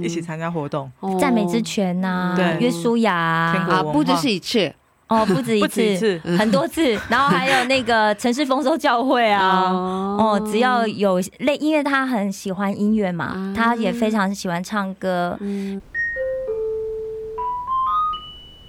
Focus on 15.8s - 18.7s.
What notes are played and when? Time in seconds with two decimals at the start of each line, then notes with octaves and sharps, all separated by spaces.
15.95 A#6
16.16 C5
16.48 A4
17.38 B5
17.67 C6
17.86 D#6
18.13 F#7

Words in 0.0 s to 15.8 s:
一起参加活动。哦。赞美之泉呐、对。约书亚啊，不只是一次哦，不止一次，很多次，然后还有那个城市丰收教会啊。哦，只要有类，因为他很喜欢音乐嘛，啊。他也非常喜欢唱歌，嗯。